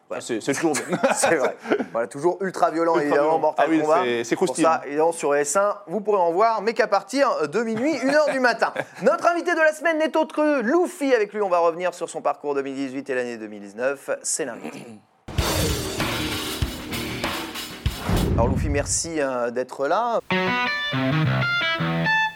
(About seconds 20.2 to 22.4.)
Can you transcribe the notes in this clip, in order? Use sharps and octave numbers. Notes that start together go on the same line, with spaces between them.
F#3
B3
D5
C3
D#3
C2
F5
E4
E2
A5